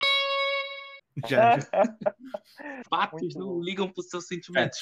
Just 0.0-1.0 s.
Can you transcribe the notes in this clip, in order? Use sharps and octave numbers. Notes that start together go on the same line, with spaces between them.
C#5